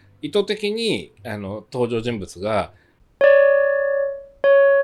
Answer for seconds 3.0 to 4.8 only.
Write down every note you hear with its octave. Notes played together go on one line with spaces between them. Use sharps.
C#5 D5
C#5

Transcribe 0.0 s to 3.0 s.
意図的に、あの、登場人物が、